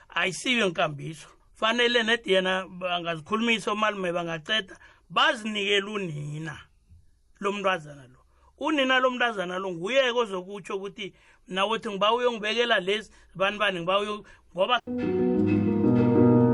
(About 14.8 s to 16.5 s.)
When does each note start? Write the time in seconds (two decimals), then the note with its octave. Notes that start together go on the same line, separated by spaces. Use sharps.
14.87 B3
15.03 F#3
15.19 B3
15.35 G#2
15.51 F3
15.67 A#3
15.84 B2
15.99 A#3
16.15 B2